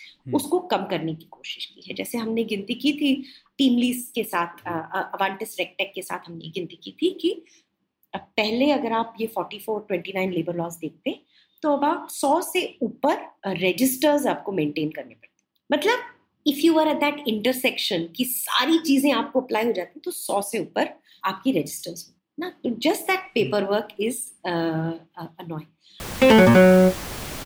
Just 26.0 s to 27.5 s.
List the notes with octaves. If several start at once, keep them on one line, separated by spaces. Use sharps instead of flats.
C4
A3
F#3
A#2
F#3